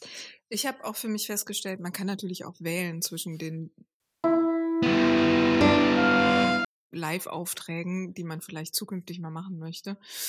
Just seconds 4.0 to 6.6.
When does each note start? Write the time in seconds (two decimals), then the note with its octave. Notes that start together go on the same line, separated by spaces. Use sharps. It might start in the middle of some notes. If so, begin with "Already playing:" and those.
4.24 E4
4.82 G3 B3
5.61 D4
5.98 F5